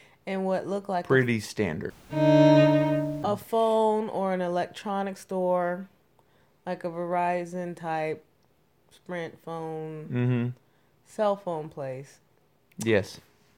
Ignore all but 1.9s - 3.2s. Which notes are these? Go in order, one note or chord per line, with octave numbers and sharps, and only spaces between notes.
D3 D#4